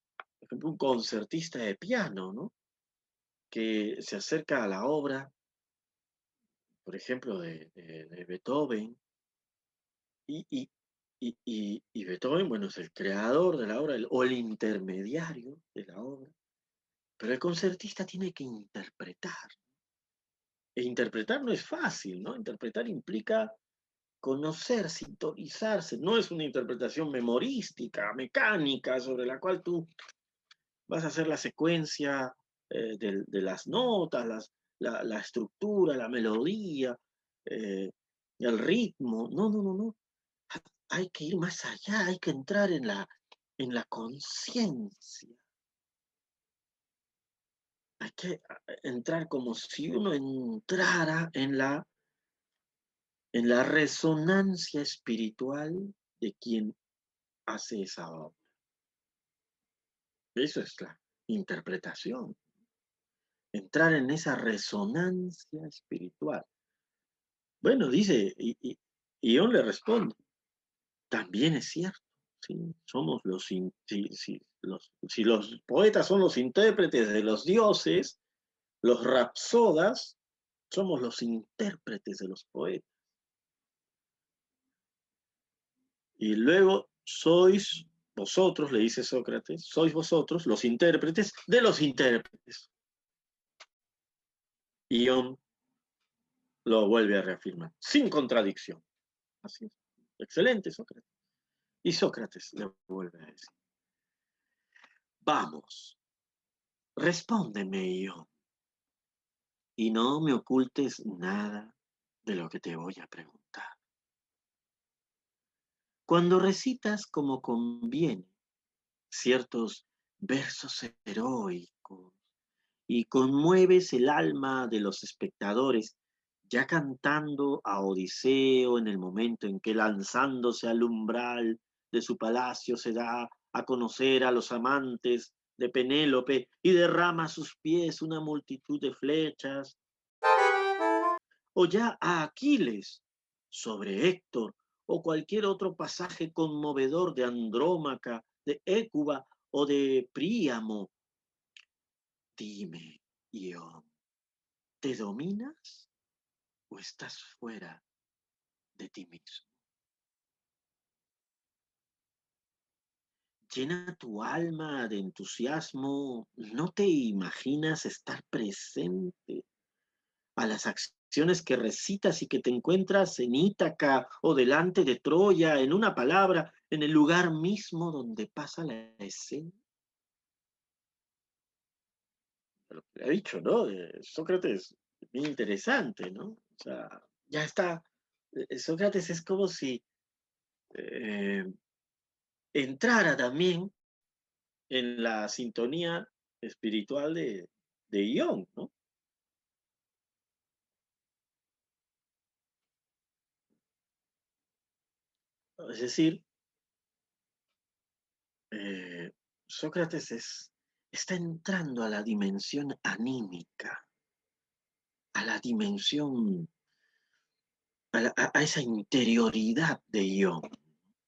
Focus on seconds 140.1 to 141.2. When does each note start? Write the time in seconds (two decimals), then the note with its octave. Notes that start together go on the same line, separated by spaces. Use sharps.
140.24 A4 A#4 C5 D#5 G5 A5
140.37 G4 G#4 B4 B5 C#6
140.53 G4 G5
140.80 E4 A4
141.01 F4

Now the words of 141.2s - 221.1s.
o ya a Aquiles sobre Héctor o cualquier otro pasaje conmovedor de Andrómaca, de Écuba o de Príamo. Dime, Ion, ¿te dominas o estás fuera de ti mismo? Llena tu alma de entusiasmo, no te imaginas estar presente a las acciones que recitas y que te encuentras en Ítaca o delante de Troya, en una palabra, en el lugar mismo donde pasa la escena. Lo que ha dicho, ¿no? Sócrates, bien interesante, ¿no? O sea, ya está. Eh, Sócrates es como si eh, entrara también en la sintonía espiritual de, de ¿no? Es decir, eh, Sócrates está entrando a la dimensión anímica, a la dimensión, a, esa interioridad de Ión.